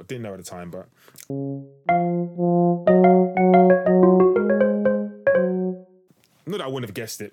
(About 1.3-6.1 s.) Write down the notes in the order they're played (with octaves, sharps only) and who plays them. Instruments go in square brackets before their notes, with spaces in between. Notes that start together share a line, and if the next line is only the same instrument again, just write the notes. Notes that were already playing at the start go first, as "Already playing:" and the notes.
Already playing: [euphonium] C#3
[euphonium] F3 [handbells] F5
[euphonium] F3
[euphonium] F#3 [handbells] D#5
[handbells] F5
[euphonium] F#3 [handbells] F#5
[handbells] F5
C#5
[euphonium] F#3 [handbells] D#5
[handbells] F4
F#4
[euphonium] G#3 [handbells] A#4
[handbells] C#5
C5
C5
C#5
[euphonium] F#3 [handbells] C5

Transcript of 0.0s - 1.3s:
Didn't know at the time, but